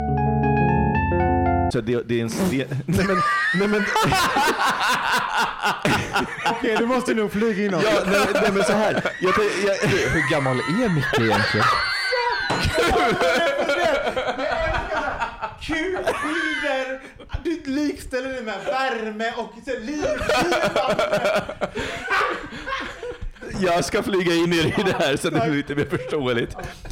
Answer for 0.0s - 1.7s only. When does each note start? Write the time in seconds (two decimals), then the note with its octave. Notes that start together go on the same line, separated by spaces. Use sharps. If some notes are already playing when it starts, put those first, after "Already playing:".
Already playing: D2 A3 F#5
0.08 C#3
0.17 G#5
0.26 A3
0.43 C#3 G#5
0.57 F3 G#5
0.69 A5
0.77 C#2
0.95 F2 A5
1.11 F3
1.20 F#5
1.28 F2
1.46 F5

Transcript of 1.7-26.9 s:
Så det, det är en... Det, nej, men, nej, men, Okej, du måste nog flyga in oss. ja, nej, nej, men så här. Jag, jag, Hur gammal är Micke egentligen? Kulskidor! Du likställer det med värme och så liv. jag ska flyga in er i det här så det blir lite mer förståeligt.